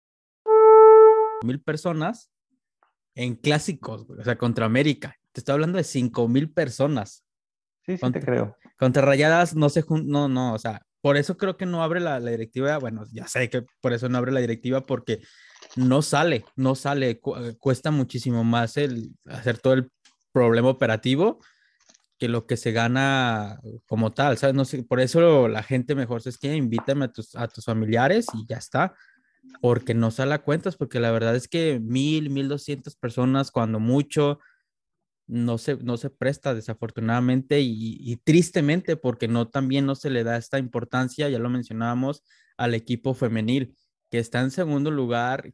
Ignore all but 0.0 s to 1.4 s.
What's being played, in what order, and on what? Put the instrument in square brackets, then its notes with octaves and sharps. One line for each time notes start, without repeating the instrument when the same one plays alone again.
[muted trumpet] A4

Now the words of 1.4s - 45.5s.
mil personas en clásicos, o sea, contra América. Te estoy hablando de 5 mil personas. Sí, sí, te creo. Contra Rayadas no se juntan, no, no, o sea, por eso creo que no abre la, la directiva. Bueno, ya sé que por eso no abre la directiva, porque no sale, no sale, eh, cuesta muchísimo más el hacer todo el problema operativo que lo que se gana como tal, ¿sabes? No sé, por eso la gente mejor es que invítame a tus, a tus familiares y ya está, porque no sale a cuentas, porque la verdad es que mil, mil doscientas personas, cuando mucho, no se, no se presta desafortunadamente y, y, tristemente, porque no también no se le da esta importancia, ya lo mencionábamos, al equipo femenil que está en segundo lugar,